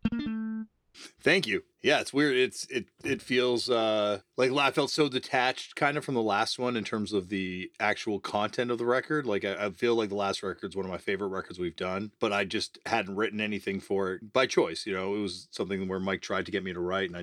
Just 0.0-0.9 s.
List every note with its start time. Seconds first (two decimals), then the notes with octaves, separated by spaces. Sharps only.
0.05 A3
0.12 A#3
0.19 D4
0.26 A3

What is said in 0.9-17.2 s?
Thank you. Yeah, it's weird. It's it it feels uh like I felt so detached kind of from the last one in terms of the actual content of the record. Like I, I feel like the last record's one of my favorite records we've done, but I just hadn't written anything for it by choice. You know, it was something where Mike tried to get me to write and I